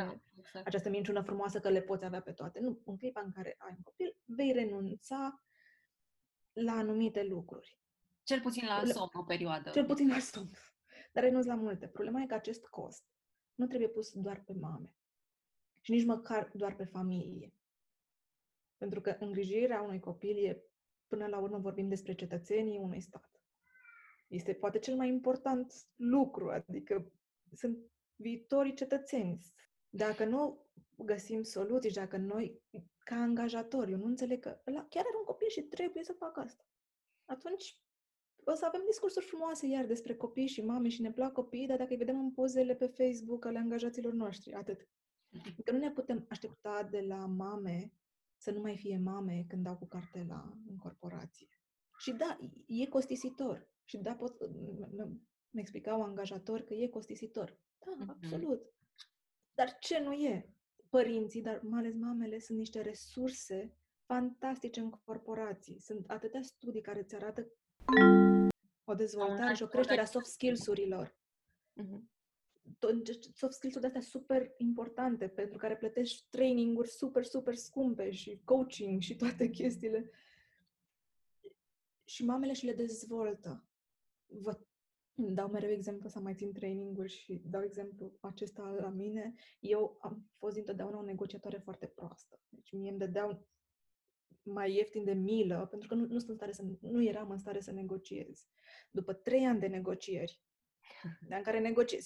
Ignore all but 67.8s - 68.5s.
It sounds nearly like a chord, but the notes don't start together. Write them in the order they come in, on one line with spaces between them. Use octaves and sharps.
C4 A4 G3 F4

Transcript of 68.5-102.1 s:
o dezvoltare și o creștere a soft skills-urilor. Mm-hmm. Soft skills-uri de-astea super importante, pentru care plătești training-uri super, super scumpe și coaching și toate chestiile. Și mamele și le dezvoltă. Vă dau mereu exemplu să mai țin training-uri și dau exemplu acesta la mine. Eu am fost întotdeauna o negociatoare foarte proastă. Deci mie îmi dădeau mai ieftin de milă, pentru că nu, nu, sunt în stare să, nu eram în stare să negociez. După trei ani de negocieri, în care negociez